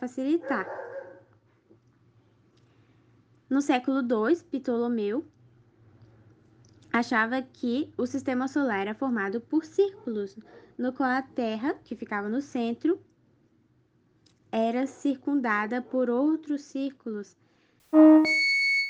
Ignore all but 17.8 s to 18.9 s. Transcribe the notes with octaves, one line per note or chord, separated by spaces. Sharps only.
D#4
C#7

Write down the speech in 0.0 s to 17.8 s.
facilitar. No século II, Ptolomeu achava que o sistema solar era formado por círculos, no qual a Terra, que ficava no centro, era circundada por outros círculos